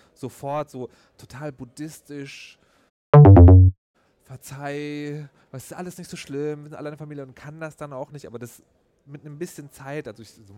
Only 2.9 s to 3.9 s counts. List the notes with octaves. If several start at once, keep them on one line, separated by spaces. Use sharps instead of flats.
D3
G2
F2
F#2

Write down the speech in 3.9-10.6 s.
verzeih, was ist alles nicht so schlimm, wir sind alle eine Familie und kann das dann auch nicht, aber das mit einem bisschen Zeit, also ich, so,